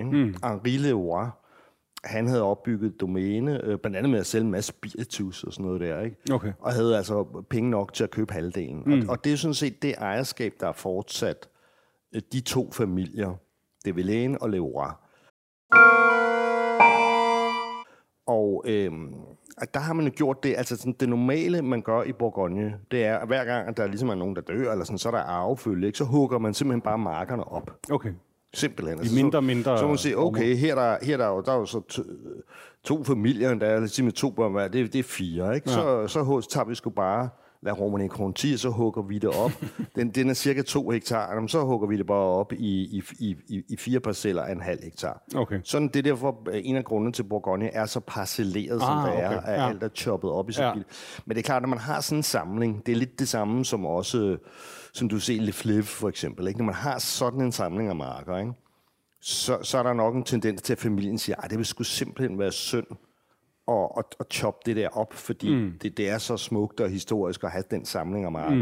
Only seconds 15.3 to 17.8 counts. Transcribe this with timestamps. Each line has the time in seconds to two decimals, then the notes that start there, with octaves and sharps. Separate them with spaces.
15.72 A#3 B3 C#6 F6 D7
16.09 B4 B5
16.80 G#5 A#5 B5 D6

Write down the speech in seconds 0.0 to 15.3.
Ikke? Mm. Henri Leroy, han havde opbygget et domæne, øh, blandt andet med at sælge en masse spiritus og sådan noget der, ikke? Okay. og havde altså penge nok til at købe halvdelen. Mm. Og, og det er sådan set det ejerskab, der er fortsat de to familier, De Villaine og Leroy.